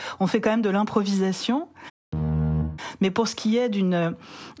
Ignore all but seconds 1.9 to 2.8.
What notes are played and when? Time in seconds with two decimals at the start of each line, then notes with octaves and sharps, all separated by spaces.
2.12 D#2